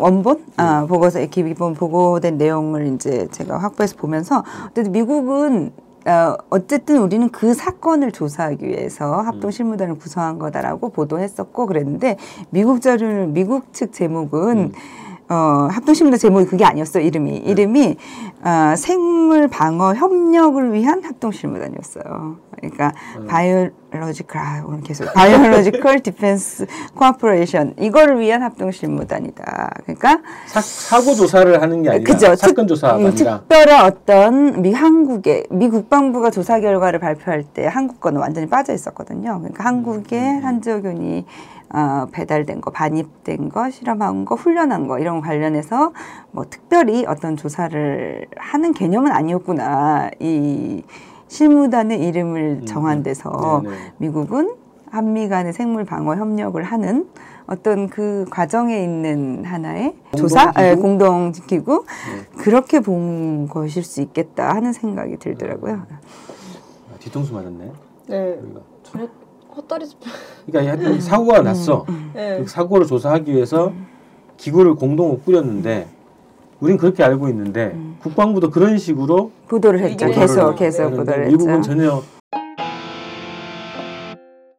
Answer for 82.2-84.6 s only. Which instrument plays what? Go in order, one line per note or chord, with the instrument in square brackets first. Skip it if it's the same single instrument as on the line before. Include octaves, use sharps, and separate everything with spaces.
[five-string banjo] D#4 G#5
[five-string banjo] E3 B3 G#5 [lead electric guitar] F3 A3
[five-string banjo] C4 F4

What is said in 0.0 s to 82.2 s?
원본? 아 보고서에 기본 보고된 내용을 이제 제가 확보해서 보면서 어쨌든 미국은 어, 어쨌든 우리는 그 사건을 조사하기 위해서 합동 실무단을 구성한 거다라고 보도했었고 그랬는데 미국 자료를 미국 측 제목은 어, 합동실무단 제목이 그게 아니었어 이름이 이름이 어, 생물 방어 협력을 위한 합동실무단이었어요. 그러니까 biological 아, 오늘 계속 biological defense cooperation 이거를 위한 합동실무단이다. 그러니까 사, 사고 조사를 하는 게 아니라 그죠. 사건 특- 조사가 음, 아니라 특별한 어떤 미 한국의 미 국방부가 조사 결과를 발표할 때 한국 거는 완전히 빠져 있었거든요. 그러니까 한국의 음, 탄저균이 어, 배달된 거, 반입된 거, 실험한 거, 훈련한 거 이런 거 관련해서 뭐 특별히 어떤 조사를 하는 개념은 아니었구나. 이 실무단의 이름을 정한 데서 네네. 미국은 한미 간의 생물 방어 협력을 하는 어떤 그 과정에 있는 하나의 조사, 공동기구? 예, 공동기구 네. 그렇게 본 것일 수 있겠다 하는 생각이 들더라고요. 아, 뒤통수 맞았네. 네. 여기가. 헛다리 짚. 그러니까 하여튼 사고가 났어. 네. 그 사고를 조사하기 위해서 기구를 공동으로 꾸렸는데 우린 그렇게 알고 있는데 국방부도 그런 식으로 보도를 했죠. 계속. 계속 했는데 보도를 미국은 했죠. 전혀